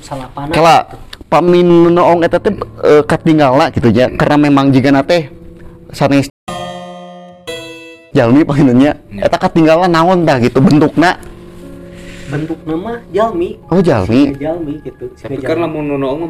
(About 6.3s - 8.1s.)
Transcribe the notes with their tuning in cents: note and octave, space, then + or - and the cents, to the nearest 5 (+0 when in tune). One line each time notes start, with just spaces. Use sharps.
F3 +45 F4 +10 D#5 -35
E4 +0 B4 +0